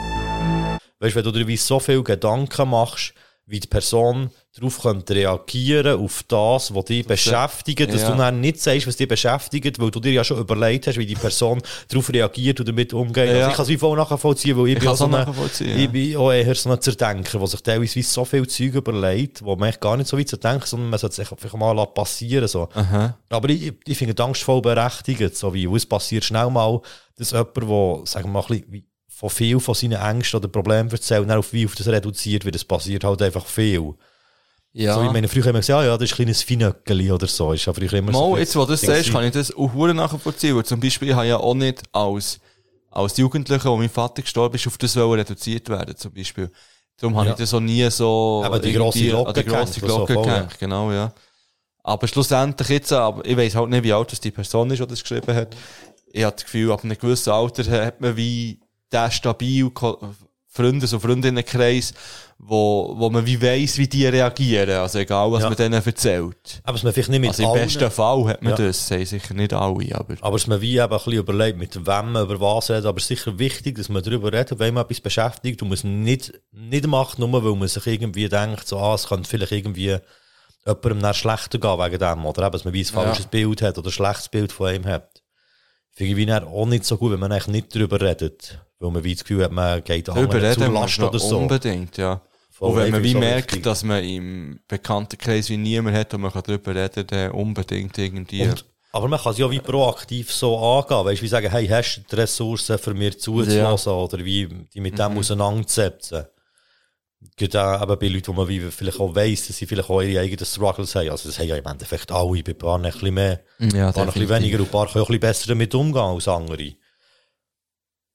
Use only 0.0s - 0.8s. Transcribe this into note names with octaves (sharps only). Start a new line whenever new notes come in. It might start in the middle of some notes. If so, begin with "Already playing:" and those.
Already playing: A1 A5
A2
E3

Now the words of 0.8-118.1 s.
Weißt du, wenn du dir so viel Gedanken machst, wie die Person darauf könnte reagieren auf das, was dich beschäftigt, dass ja. du dann nicht sagst, was dich beschäftigt, weil du dir ja schon überlegt hast, wie die Person darauf reagiert und damit umgeht. Ja. Also ich kann es wie voll nachvollziehen, weil ich, Ich bin auch so eine, nachvollziehen, ich ja. bin auch eher so ein Zerdenker, der sich teilweise so viel Zeug überlegt, wo man echt gar nicht so weit zu denken, sondern man sollte es einfach mal passieren so. Aber ich, ich finde die Angst voll berechtigt, so wie, es passiert schnell mal, dass jemand, der, sagen wir mal, ein bisschen von viel von seinen Ängsten oder Problemen erzählt, auf wie auf das reduziert wird, es passiert halt einfach viel. Ja. So wie meine früher immer gesagt, ja, ja, das ist ein kleines Finöckeli oder so, ist früher immer so. Mal, ein jetzt, wo du das sagst, kann ich das auch nachvollziehen. Weil zum Beispiel, ich habe ja auch nicht als, als Jugendlicher, wo mein Vater gestorben ist, auf das wollen reduziert werden, zum Beispiel. Darum habe Ja. ich das auch nie so, Aber die grosse Glocke die grosse so Glocke voll, ja. gehängt, genau, ja. Aber schlussendlich jetzt, aber ich weiss halt nicht, wie alt das die Person ist, die das geschrieben hat. Ich habe das Gefühl, ab einem gewissen Alter hat man wie der stabil Freundes- und Freundinnenkreis, wo, wo man wie weiss, wie die reagieren. Also egal, was Ja. man denen erzählt. Aber es man vielleicht nicht mit Also im allen, besten Fall hat man Ja. das, sagen sicher nicht alle, aber. aber es man wie eben ein bisschen überlegt, mit wem man über was redet, aber es ist sicher wichtig, dass man darüber redet, wenn man etwas beschäftigt und man es nicht, nicht macht, nur weil man sich irgendwie denkt, so, ah, es könnte vielleicht irgendwie jemandem dann schlechter gehen wegen dem, oder eben, dass man wie ein falsches Bild hat oder ein schlechtes Bild von ihm hat. Finde ich wie auch nicht so gut, wenn man eigentlich nicht darüber redet, weil man wie das Gefühl hat, man geht Darüber anderen reden zur muss Last oder so. unbedingt, ja. Voll, und wenn man wie auch merkt, wichtig. dass man im Bekanntenkreis wie niemand hat und man kann darüber reden, dann unbedingt irgendwie. Und, aber man kann es ja wie proaktiv so angehen, weißt du, wie sagen, hey, hast du die Ressourcen für mir zuzulassen oder wie die mit Mhm. dem auseinandersetzen. Gerade eben bei Leuten, wo man wie vielleicht auch weiss, dass sie vielleicht auch ihre eigenen Struggles haben. Also das haben ja im Endeffekt alle, bei ein paar ein bisschen mehr, Ja, ein paar ein bisschen weniger und ein paar können auch ein bisschen besser damit umgehen als andere.